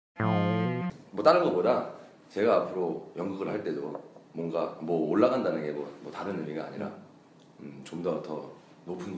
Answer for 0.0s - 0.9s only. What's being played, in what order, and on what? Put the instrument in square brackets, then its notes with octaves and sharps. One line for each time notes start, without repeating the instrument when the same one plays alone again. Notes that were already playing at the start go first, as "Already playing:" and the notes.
[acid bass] A2 [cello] F3
[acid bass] G#2
A2
B2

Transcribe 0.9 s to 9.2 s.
뭐 다른 것보다 제가 앞으로 연극을 할 때도 뭔가 뭐 올라간다는 게뭐 다른 의미가 아니라 음, 좀더더 높은